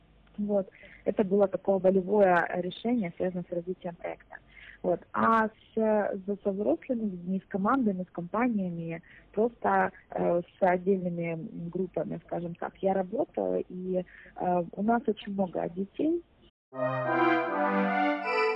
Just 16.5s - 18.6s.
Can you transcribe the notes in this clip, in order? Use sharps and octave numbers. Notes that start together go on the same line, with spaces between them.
C3 D#5
B3 E4 F4 F5 G5
G3 B3 D4
D4 F5 F#5
B3 A4 B5 D7 E7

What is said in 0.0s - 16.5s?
Вот. Это было такое волевое решение, связанное с развитием проекта. Вот. А с, со взрослыми людьми, с командами, с компаниями, просто э, с отдельными группами, скажем так, я работаю, и э, у нас очень много детей,